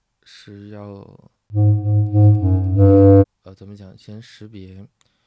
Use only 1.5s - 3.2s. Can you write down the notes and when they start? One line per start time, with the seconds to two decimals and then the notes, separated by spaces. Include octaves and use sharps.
1.51 G#2
1.80 G#2
2.09 G#2
2.39 F#2
2.68 G2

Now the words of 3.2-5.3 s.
呃怎么讲，先识别，